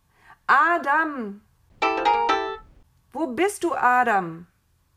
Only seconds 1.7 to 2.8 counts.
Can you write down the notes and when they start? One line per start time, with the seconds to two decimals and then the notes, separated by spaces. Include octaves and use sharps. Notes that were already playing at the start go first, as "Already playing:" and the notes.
1.82 E4 G4 A4
1.97 F3
2.05 G#4 A#4
2.13 A#3
2.29 E4 G4 A4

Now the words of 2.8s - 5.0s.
Wo bist du, Adam?